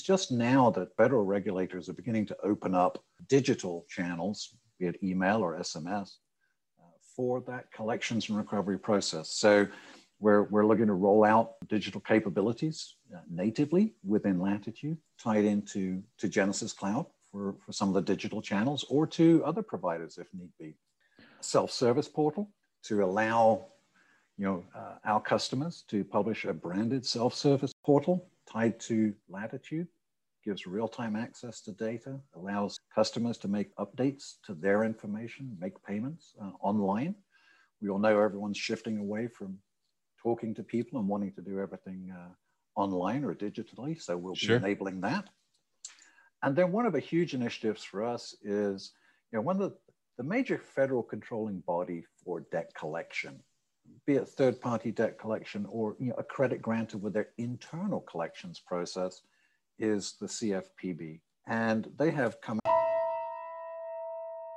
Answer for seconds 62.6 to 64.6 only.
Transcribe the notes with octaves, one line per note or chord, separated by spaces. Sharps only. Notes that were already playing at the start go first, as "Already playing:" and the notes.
E5 A#5 B5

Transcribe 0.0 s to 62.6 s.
just now that federal regulators are beginning to open up digital channels, be it email or SMS, for that collections and recovery process. So we're, we're looking to roll out digital capabilities uh, natively within Latitude, tied into to Genesys Cloud for, for some of the digital channels or to other providers if need be. Self-service portal to allow you know, uh, our customers to publish a branded self-service portal tied to Latitude, gives real-time access to data, allows customers to make updates to their information, make payments uh, online. We all know everyone's shifting away from talking to people and wanting to do everything uh, online or digitally, so we'll sure. be enabling that. And then one of the huge initiatives for us is, you know, one of the, the major federal controlling body for debt collection be it third party debt collection or you know, a credit granted with their internal collections process, is the CFPB. And they have come